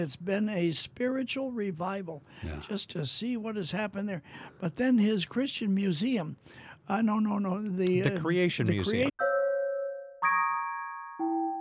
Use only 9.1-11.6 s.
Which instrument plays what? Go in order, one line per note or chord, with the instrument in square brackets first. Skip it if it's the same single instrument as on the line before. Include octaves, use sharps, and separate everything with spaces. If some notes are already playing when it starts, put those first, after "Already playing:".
[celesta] C5 C#5 F5 E6 G6
A#5 C#6 D#6 G#6 A#6 D7
E4 G5